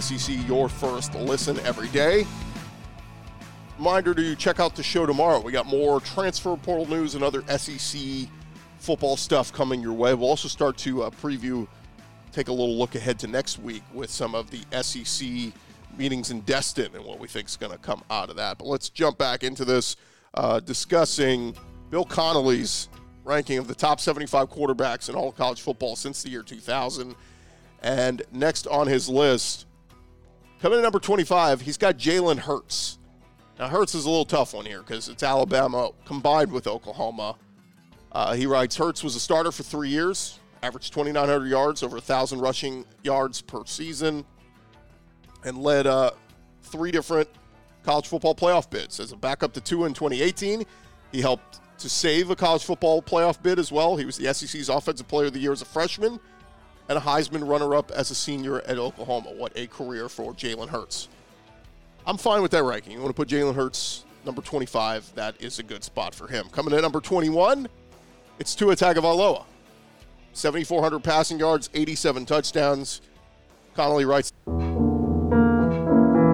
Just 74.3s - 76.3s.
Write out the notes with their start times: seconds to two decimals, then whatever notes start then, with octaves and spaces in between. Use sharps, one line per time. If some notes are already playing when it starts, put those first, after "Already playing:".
74.47 E2
74.76 D3 A#3
75.03 E2
75.31 D3 A#3
75.59 E3
75.86 A#3 C#4 E4
76.15 E3